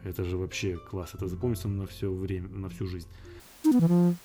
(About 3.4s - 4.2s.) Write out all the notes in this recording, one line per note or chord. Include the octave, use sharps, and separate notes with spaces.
D#4
B3
E3
F3